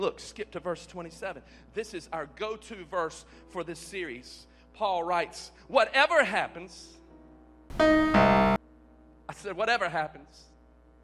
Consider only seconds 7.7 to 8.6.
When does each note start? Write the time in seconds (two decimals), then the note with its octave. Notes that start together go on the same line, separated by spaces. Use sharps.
7.80 D#4
8.14 C2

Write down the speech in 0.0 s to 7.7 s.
Look, skip to verse 27. This is our go to verse for this series. Paul writes, Whatever happens,